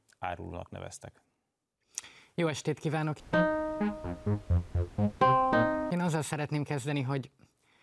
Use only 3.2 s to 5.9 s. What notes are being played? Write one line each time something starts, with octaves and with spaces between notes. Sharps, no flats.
F3 D#4
G#3
F2
G#2
F2
F2
G#2
C3 C4
A#2 D#4